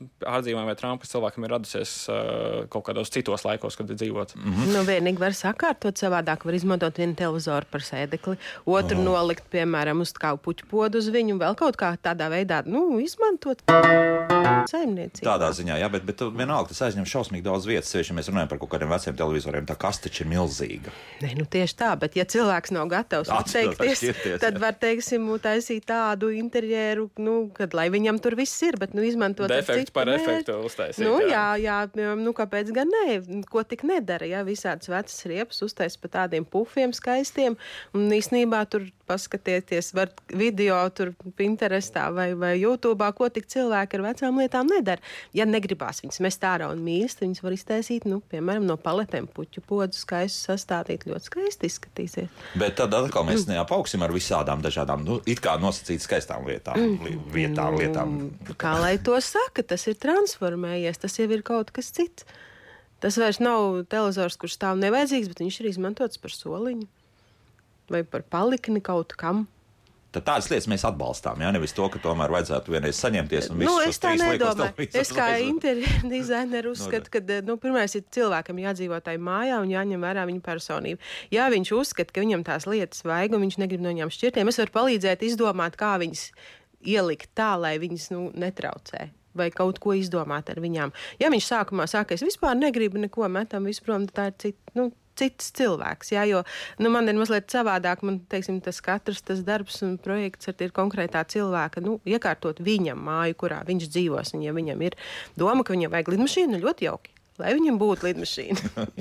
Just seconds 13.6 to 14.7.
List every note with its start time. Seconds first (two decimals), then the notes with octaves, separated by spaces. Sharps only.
13.68 E3
13.83 E3
14.30 F3
14.44 B2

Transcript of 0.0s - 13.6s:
ārdzīvību vai traumu, kas cilvēkam ir radusies uh, kaut kādos citos laikos, kad ir dzīvots. Mm -hmm. nu, vienīgi var sakārtot savādāk, var izmantot vienu televizoru par sēdekli, otru oh. nolikt, piemēram, uz kā puķu podu uz viņu, vēl kaut kā tādā veidā nu, izmantot